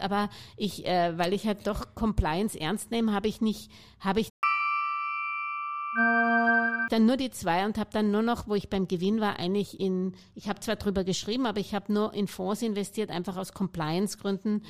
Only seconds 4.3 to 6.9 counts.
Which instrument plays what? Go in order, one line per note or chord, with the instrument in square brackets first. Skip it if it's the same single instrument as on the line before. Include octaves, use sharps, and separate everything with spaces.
[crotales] D6 E6 D7
[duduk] A#3 [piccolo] G6